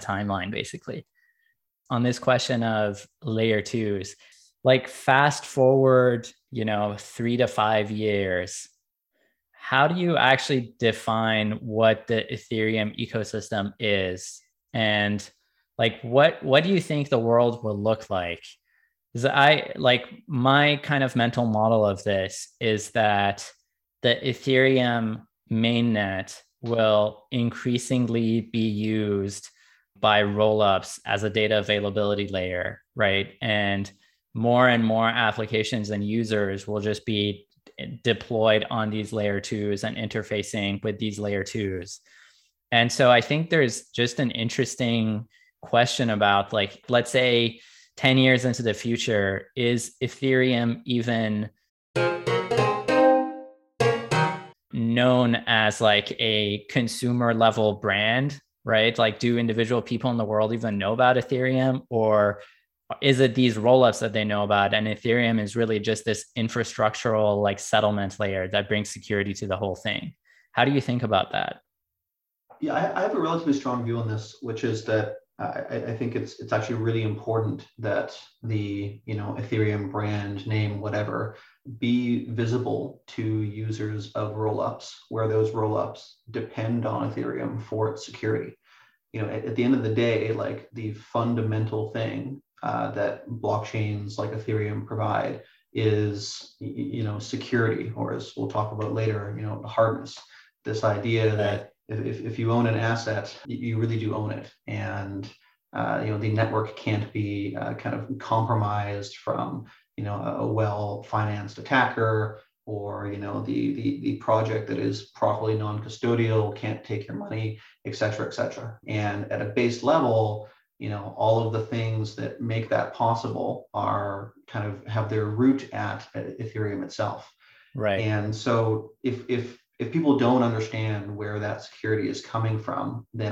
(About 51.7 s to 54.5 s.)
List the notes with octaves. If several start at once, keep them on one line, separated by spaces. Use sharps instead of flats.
F3 G#3
F#3 A#3
A#3
G#3 C4
C4 D#4
A#3 C#4
D#3 F#3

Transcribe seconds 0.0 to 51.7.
timeline, basically. On this question of layer twos, like fast forward, you know, three to five years, how do you actually define what the Ethereum ecosystem is? And like what what do you think the world will look like? Because I like my kind of mental model of this is that the Ethereum mainnet will increasingly be used by rollups as a data availability layer, right? And more and more applications and users will just be deployed on these layer twos and interfacing with these layer twos. And so I think there's just an interesting question about like, let's say 10 years into the future, is Ethereum even